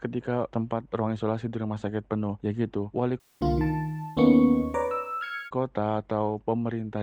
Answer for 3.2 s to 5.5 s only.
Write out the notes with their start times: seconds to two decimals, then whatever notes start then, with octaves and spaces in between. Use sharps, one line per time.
3.41 C2 D3 A#3 F4
3.58 D#3 A5
4.17 D#2 A#3 B3 C#4 D#4 C#6
4.74 B4 C#5 D5 A#5 D6
4.91 E6
5.21 F6 G#6 C#7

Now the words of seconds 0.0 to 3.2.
ketika tempat ruang isolasi di rumah sakit penuh? Ya gitu, wali